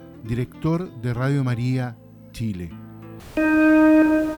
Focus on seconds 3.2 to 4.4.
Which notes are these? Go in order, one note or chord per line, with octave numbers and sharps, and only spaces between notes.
D#4